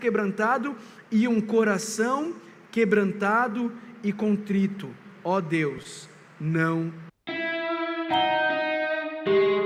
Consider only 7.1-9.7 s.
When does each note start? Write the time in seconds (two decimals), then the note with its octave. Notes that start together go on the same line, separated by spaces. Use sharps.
7.29 E4
8.11 D#4 F#5 A#5 G7
8.50 D#4
9.27 G#3 G4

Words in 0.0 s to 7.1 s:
quebrantado e um coração quebrantado e contrito. Ó Deus, não